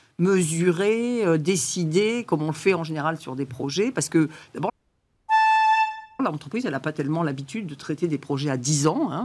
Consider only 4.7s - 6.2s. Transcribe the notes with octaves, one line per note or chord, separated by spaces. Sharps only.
A5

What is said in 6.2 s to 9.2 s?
l'entreprise, elle n'a pas tellement l'habitude de traiter des projets à 10 ans. Hein.